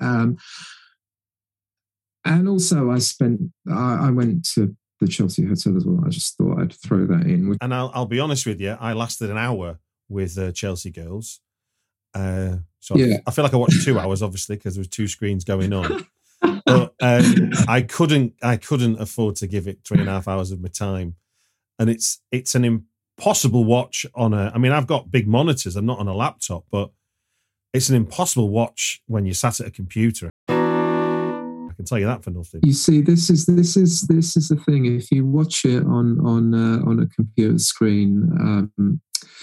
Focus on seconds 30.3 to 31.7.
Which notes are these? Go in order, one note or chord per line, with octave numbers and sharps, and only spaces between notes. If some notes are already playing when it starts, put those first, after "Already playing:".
E3 B3 D4 F#4 A#5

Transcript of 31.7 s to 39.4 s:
I can tell you that for nothing. You see, this is this is this is the thing. If you watch it on on uh, on a computer screen, um,